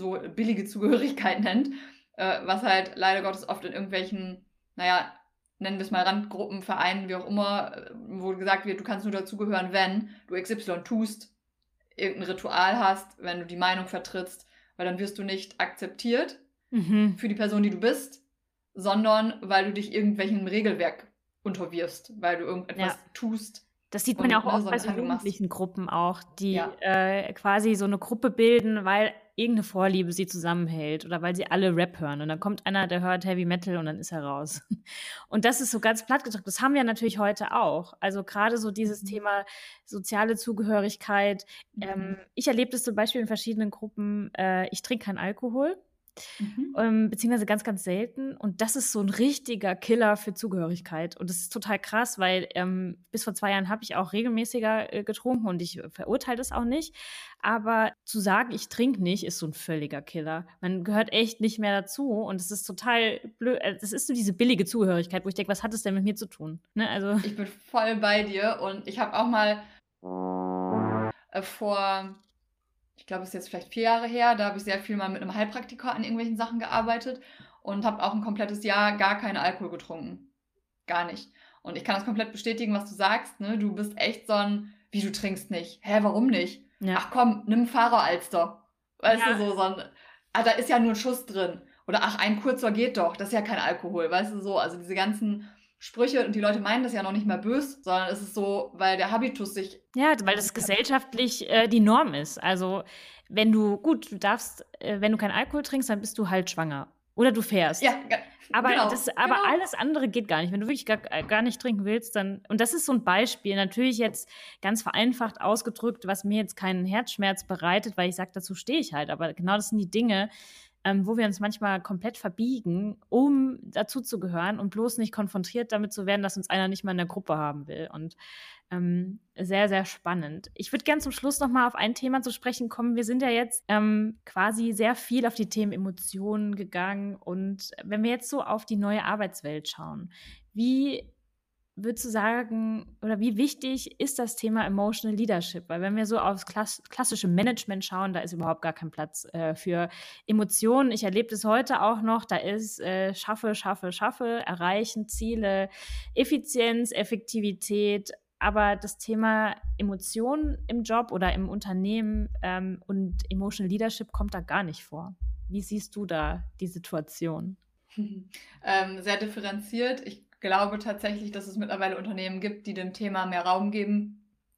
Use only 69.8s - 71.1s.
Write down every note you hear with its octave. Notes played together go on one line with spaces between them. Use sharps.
F#2
A2